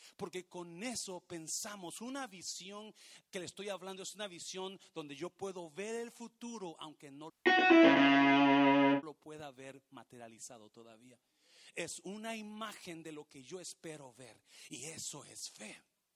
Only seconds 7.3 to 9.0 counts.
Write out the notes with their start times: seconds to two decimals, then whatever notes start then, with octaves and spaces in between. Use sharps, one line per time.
7.47 F#4
7.59 F#4
7.71 E4
7.84 C#3
7.96 C#3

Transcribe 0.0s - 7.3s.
Porque con eso pensamos, una visión que le estoy hablando es una visión donde yo puedo ver el futuro aunque no